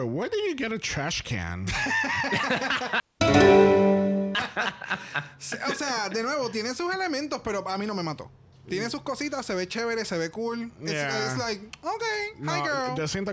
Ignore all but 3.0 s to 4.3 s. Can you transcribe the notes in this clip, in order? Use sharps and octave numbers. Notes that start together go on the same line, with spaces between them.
E4
C#3
D3
G3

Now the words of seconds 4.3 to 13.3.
O sea, de nuevo, tiene sus elementos, pero a mí no me mató. Tiene sus cositas, se ve chévere, se ve cool. It's, Yeah. it's like, okay, hi No, girl. yo siento